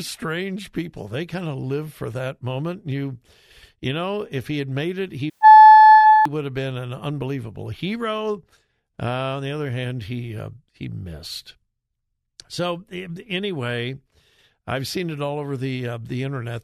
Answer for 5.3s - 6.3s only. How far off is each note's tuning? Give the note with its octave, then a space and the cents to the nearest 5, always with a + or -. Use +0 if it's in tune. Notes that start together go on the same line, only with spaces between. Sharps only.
A5 -30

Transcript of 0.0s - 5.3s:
strange people. They kind of live for that moment. You you know, if he had made it, he